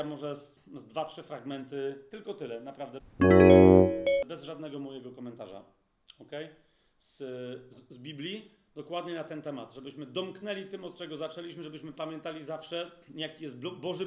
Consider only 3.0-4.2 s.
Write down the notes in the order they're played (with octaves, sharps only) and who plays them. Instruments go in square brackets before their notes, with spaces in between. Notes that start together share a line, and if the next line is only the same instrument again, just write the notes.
[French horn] F#2 [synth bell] C#4
[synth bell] E4
G#4
C#5
C#5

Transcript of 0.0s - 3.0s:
może z, z dwa, trzy fragmenty, tylko tyle, naprawdę,